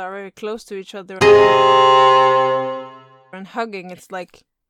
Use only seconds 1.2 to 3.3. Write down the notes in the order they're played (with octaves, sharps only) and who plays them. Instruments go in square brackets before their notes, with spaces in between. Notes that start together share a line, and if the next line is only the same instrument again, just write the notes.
[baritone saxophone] C3 [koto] G#4 D#5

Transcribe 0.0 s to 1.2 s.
are very close to each other